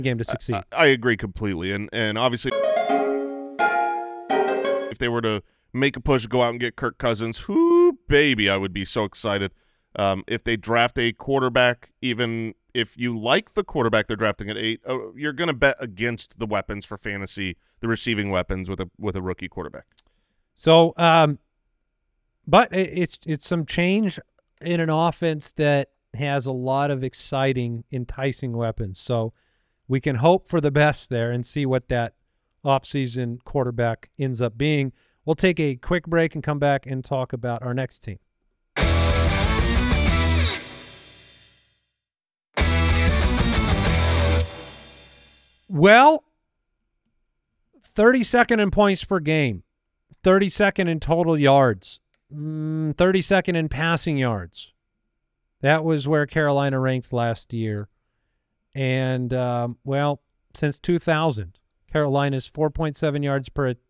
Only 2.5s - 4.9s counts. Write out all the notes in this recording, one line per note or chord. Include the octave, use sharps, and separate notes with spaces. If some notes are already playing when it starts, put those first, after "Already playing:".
C#5
D#5
F5
C#4 G#4 D#5 G5
F4 A#4 F5 G#5
C#4 G4 A#4 D#5 G5
C5 D#5
C#5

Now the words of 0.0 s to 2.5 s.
game to succeed. I, I agree completely, and and obviously